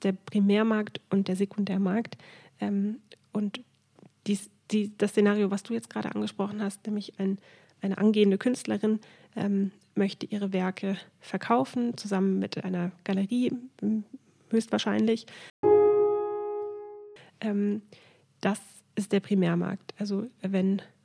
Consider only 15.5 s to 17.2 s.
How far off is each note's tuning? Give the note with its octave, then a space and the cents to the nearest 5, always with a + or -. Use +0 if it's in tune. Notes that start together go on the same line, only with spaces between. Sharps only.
F4 +15 G#4 +0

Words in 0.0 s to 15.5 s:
der Primärmarkt und der Sekundärmarkt. Ähm, und dies, die, das Szenario, was du jetzt gerade angesprochen hast, nämlich ein, eine angehende Künstlerin ähm, möchte ihre Werke verkaufen, zusammen mit einer Galerie höchstwahrscheinlich.